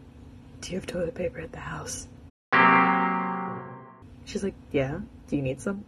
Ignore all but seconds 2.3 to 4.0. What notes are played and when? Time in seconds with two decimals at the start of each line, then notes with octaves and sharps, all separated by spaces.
2.53 C3 F#3 A#3 C4 G4